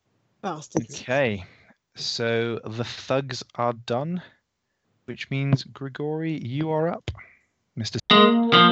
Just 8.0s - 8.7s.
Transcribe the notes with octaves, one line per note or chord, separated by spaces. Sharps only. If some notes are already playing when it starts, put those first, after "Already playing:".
G#3 A#3
F3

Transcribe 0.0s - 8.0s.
Bastards. Okay, so the thugs are done, which means Grigori, you are up, Mr.